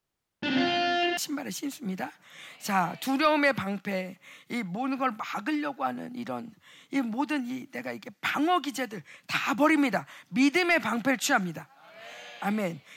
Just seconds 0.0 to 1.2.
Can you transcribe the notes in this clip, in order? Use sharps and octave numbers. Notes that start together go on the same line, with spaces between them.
D4
C4
F4